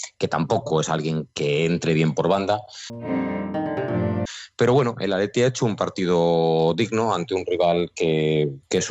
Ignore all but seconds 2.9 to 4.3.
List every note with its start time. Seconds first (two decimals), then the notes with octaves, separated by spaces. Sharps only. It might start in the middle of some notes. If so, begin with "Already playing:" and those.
Already playing: A#2
3.02 F2 D3 G3 C4 D#4
3.54 D#3
3.66 D3
3.77 C3
3.88 G2 A#2 F3 A3 D4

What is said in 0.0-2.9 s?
que tampoco es alguien que entre bien por banda.